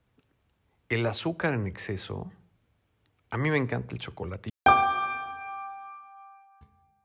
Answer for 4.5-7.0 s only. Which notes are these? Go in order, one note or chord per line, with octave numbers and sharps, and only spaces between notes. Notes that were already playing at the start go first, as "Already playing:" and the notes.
G5 D6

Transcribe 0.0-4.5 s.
el azúcar en exceso. A mí me encanta el chocolate.